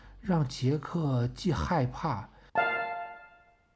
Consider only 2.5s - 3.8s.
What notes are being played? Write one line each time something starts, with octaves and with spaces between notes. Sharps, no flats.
F5 A5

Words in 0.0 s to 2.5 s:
让杰克既害怕